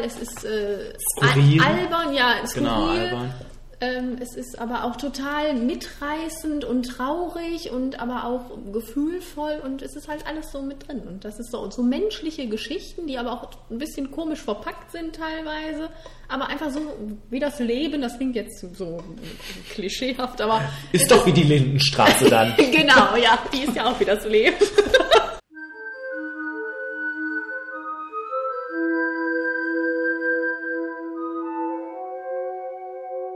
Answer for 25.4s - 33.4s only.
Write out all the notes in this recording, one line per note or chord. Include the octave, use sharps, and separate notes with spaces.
D#4
G6
A4
G6
C5
D#4 F#6
D#4
F#6
A4
F#6
C5
D#4
D#4
A4
C5
D#4 D#6
D#4
D#6
A4
E6
C5
B4 G6
E4
B4
E4
B4
E4
B4
E4
B4
E4
B4
E4
B4
E4
D#6
B4
A5
E4
C5 F#5
F#4
C5 F#5
F#4
C5
F#4
C5
F#4